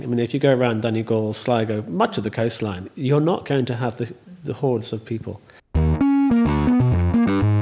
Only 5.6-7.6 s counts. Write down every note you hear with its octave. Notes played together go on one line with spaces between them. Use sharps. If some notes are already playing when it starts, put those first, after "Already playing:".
D#2
C#4
A#3
D2
B3
B2
F2
A#3
G2
G#2